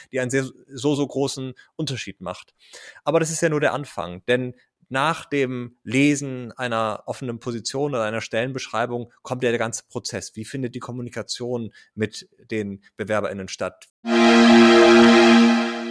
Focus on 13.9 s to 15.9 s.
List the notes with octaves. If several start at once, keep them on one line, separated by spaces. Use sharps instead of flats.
A#3 F4 D#5 E5 G5 G#5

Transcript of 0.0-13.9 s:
die einen sehr, so, so großen Unterschied macht. Aber das ist ja nur der Anfang, denn nach dem Lesen einer offenen Position oder einer Stellenbeschreibung kommt ja der ganze Prozess. Wie findet die Kommunikation mit den BewerberInnen statt?